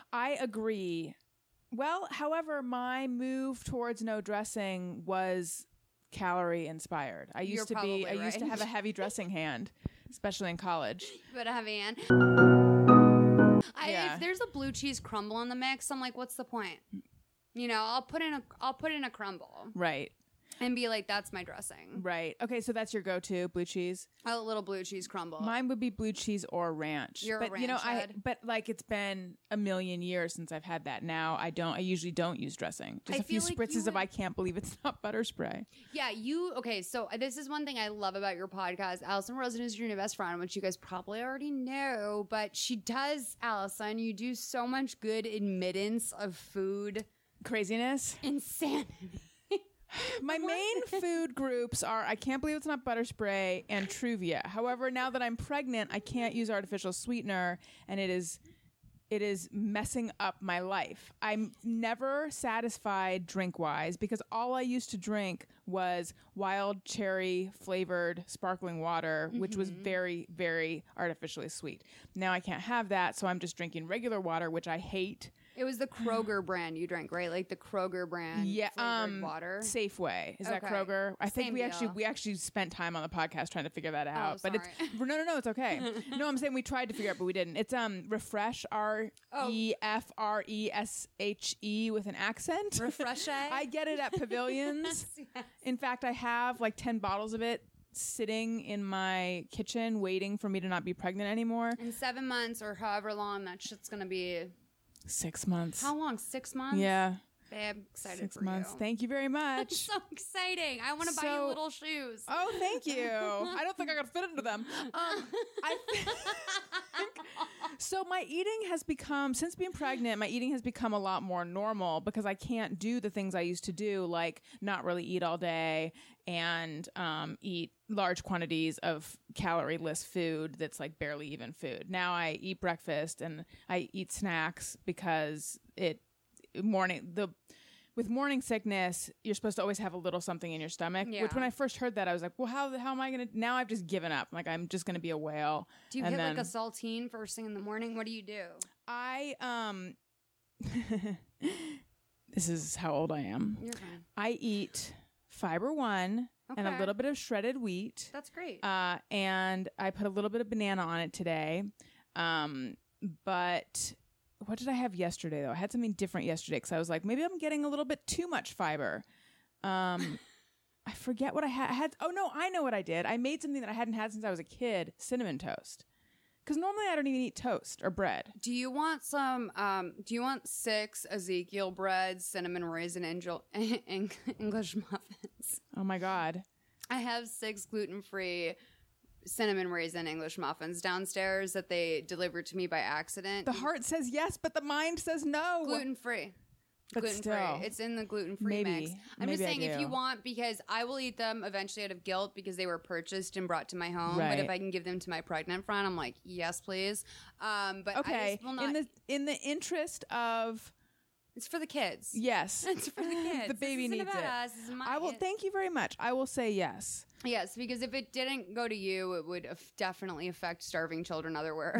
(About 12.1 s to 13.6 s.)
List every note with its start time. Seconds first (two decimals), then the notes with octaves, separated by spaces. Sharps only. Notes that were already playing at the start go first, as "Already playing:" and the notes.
Already playing: B2 F#3 B3 F#6
12.20 F6
12.37 B2 F#3 B3 F6
12.87 B2 G#3 B3 D#4 D#6
13.38 B2 G#3 B3 D#4 F#6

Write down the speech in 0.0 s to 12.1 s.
I agree. Well, however, my move towards no dressing was calorie inspired. I used You're to be I used to have a heavy dressing hand, especially in college. But a heavy hand.